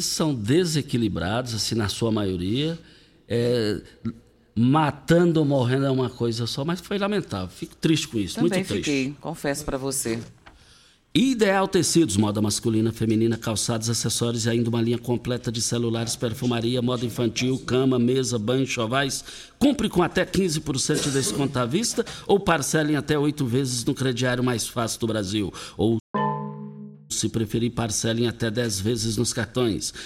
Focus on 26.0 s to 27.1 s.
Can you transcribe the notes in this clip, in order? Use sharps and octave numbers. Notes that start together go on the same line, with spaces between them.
D3 G#3 C5 A5